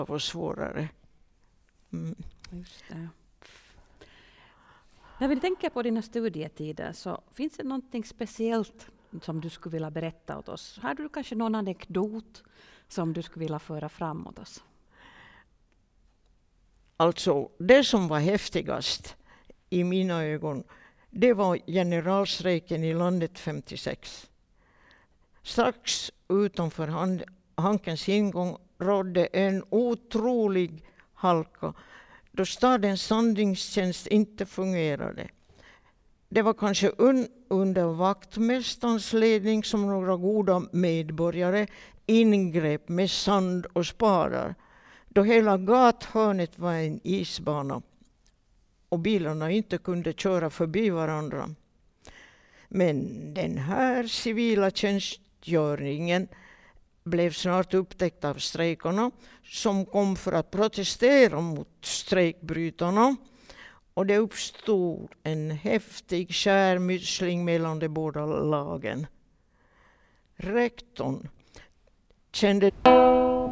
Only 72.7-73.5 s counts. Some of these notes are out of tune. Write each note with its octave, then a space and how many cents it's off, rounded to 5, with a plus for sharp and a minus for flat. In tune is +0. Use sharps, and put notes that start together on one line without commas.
B3 +40 E4 -5